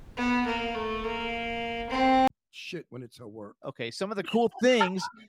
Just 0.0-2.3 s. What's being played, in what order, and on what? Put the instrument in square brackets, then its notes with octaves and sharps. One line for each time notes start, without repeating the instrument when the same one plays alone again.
[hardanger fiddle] B3
A#3
A3
A#3
C4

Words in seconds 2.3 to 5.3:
shit when it's her work. okay. Some of the cool things.